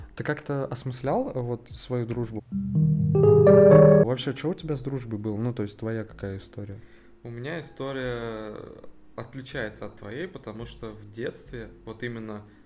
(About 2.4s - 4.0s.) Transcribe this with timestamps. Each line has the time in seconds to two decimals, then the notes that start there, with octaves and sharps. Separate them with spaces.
2.52 G3
2.75 D#3
2.99 G#2
3.15 G4
3.23 G#2 G#4
3.47 G3 D5
3.71 D#3 C#5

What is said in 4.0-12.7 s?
Вообще, что у тебя с дружбой было? Ну, то есть твоя какая история? У меня история отличается от твоей, потому что в детстве, вот именно,